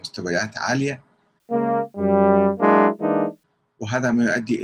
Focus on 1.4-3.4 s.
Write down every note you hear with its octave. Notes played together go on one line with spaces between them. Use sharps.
C#3 G#3 A#3
F#2 G3
F#3 G#3 A#3 D4 E4
E3 G#3 A#3 D4 D#4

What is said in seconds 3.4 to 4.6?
وهذا ما يؤدي